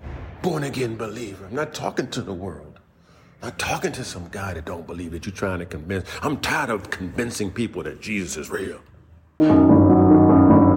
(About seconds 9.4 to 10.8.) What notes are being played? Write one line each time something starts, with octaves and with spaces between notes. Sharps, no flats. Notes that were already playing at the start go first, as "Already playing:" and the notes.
Already playing: D#3
F#2
G1
F#3
D#3
F#2
G1